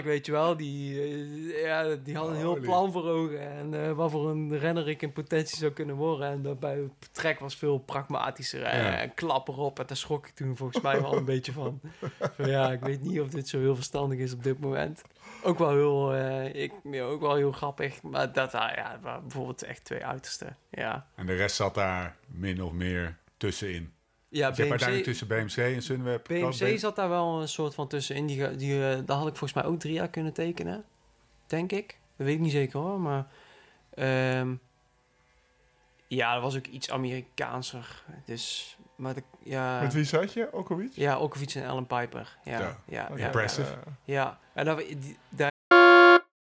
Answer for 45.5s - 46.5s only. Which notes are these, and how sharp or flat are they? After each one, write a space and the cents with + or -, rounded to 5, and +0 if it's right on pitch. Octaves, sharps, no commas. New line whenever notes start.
F4 +0 C#5 +0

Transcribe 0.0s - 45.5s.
weet je wel, die, eh, ja, die had een heel plan voor ogen. En wat voor een renner ik in potentie zou kunnen worden. En dat bij Trek was veel pragmatischer. En, Ja. en klap erop. En daar schrok ik toen volgens mij wel een beetje van. Van Ja, ik weet niet of dit zo heel verstandig is op dit moment. Ook wel heel, eh, ik, ja, ook wel heel grappig. Maar dat ah, ja, waren bijvoorbeeld echt twee uitersten. Ja, En de rest zat daar min of meer tussenin. ja Dus je hebt BMC, uiteindelijk tussen BMC en Sunweb... BMC zat daar wel een soort van tussenin. Die, die, eh, daar had ik volgens mij ook drie jaar kunnen tekenen. Denk ik. Dat weet ik niet zeker hoor. Maar ehm, ja, dat was ook iets Amerikaanser. Dus, maar de, ja, Met wie zat je? Ook al iets? ja, Okovic en Alan Piper. Ja, Ja. ja, ja, Impressive. Ja, ja. en daar, daar